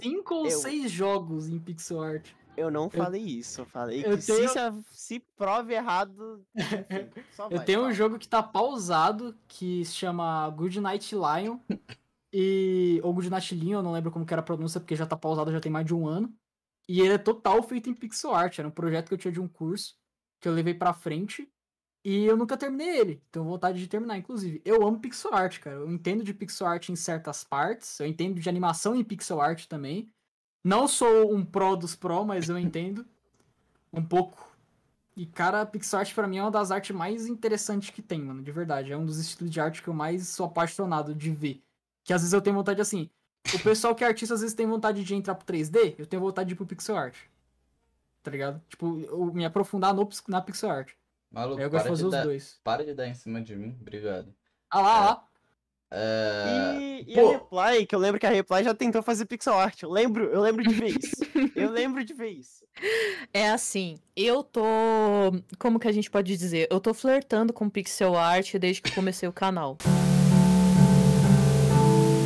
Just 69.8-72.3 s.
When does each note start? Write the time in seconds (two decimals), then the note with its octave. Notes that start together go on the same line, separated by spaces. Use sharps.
69.84 D2 D3 F#3
70.30 D2 D3 F#3
70.75 D2 C#3 G3
71.23 D2 C#3 G3
71.70 E3 B3 D4 A4